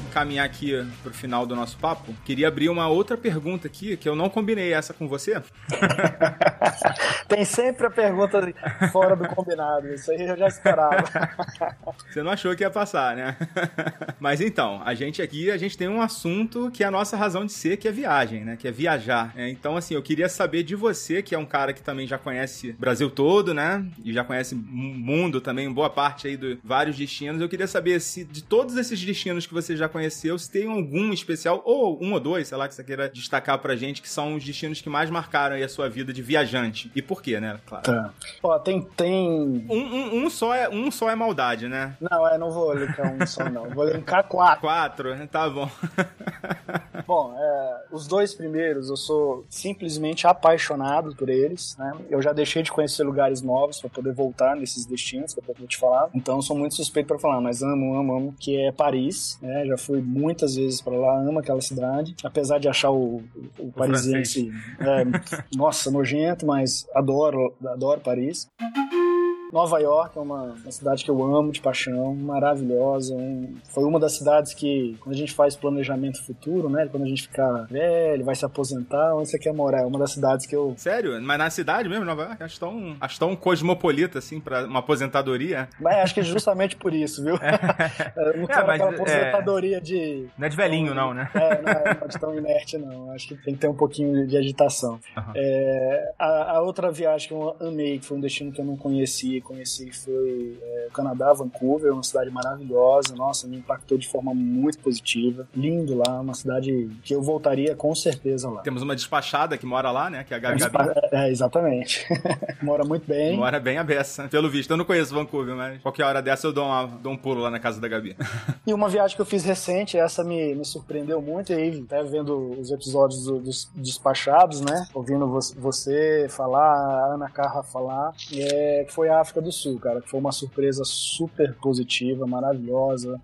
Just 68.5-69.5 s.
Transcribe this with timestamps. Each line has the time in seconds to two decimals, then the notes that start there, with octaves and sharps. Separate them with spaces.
68.59 A#3
68.75 C#4
68.91 F4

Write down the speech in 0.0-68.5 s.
caminhar aqui pro final do nosso papo, queria abrir uma outra pergunta aqui, que eu não combinei essa com você. Tem sempre a pergunta fora do combinado, isso aí eu já esperava. Você não achou que ia passar, né? Mas então, a gente aqui, a gente tem um assunto que é a nossa razão de ser, que é viagem, né? Que é viajar. É, Então, assim, eu queria saber de você, que é um cara que também já conhece o Brasil todo, né? E já conhece o mundo também, boa parte aí de vários destinos. Eu queria saber se de todos esses destinos que você já conheceu, se tem algum especial, ou um ou dois, sei lá, que você queira destacar pra gente, que são os destinos que mais marcaram aí a sua vida de viajante. E por quê, né? Claro. Tá. Ó, tem. tem... Um, um, um só é, um só é maldade, né? Não, eu não vou linkar um só, não. Vou linkar quatro. Quatro, tá bom. Bom, é, os dois primeiros eu sou simplesmente apaixonado por eles, né? Eu já deixei de conhecer lugares novos para poder voltar nesses destinos que eu vou te falar. Então eu sou muito suspeito para falar, mas amo, amo, amo, que é Paris, né? Já fui muitas vezes para lá, amo aquela cidade, apesar de achar o, o, o parisiense, é, nossa, nojento, mas adoro, adoro Paris.